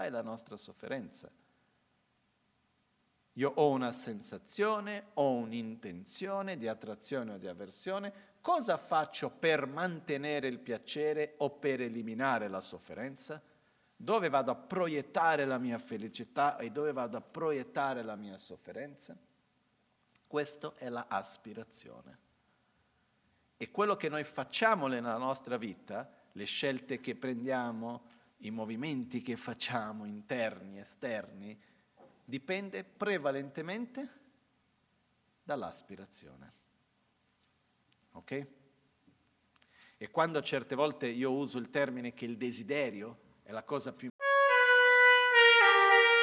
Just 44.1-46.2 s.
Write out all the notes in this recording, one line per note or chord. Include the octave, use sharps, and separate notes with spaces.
C#5
B4
A#4
G4
A#4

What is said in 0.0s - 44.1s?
e la nostra sofferenza. Io ho una sensazione, ho un'intenzione di attrazione o di avversione, cosa faccio per mantenere il piacere o per eliminare la sofferenza? Dove vado a proiettare la mia felicità e dove vado a proiettare la mia sofferenza? Questa è la aspirazione. E quello che noi facciamo nella nostra vita, le scelte che prendiamo, i movimenti che facciamo, interni, esterni, dipende prevalentemente dall'aspirazione. Ok? E quando certe volte io uso il termine che il desiderio è la cosa più